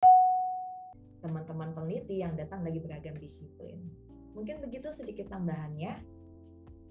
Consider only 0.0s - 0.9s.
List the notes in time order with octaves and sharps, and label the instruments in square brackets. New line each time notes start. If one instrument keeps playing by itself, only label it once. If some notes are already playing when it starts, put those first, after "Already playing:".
[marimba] F#5